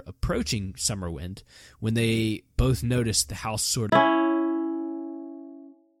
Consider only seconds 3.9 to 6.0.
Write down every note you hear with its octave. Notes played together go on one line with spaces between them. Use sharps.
C#4 E4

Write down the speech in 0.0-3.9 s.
approaching Summerwind when they both noticed the house sort